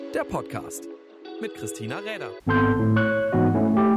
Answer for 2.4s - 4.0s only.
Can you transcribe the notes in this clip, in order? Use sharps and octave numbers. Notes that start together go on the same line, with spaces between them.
G#1 B3 C4 A4 C6 G6
A2
C#5 C#6 F#6
G#2 E3 B3 F#4 D#5
A3 C#4 E4
A3 G4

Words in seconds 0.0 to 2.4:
der Podcast mit Christina Räder.